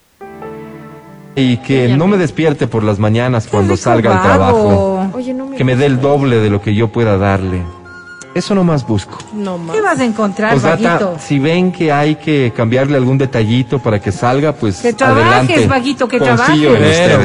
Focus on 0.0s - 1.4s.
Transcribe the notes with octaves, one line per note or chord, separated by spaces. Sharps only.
E2 D3 A3 E4 G4
A4
D3 G3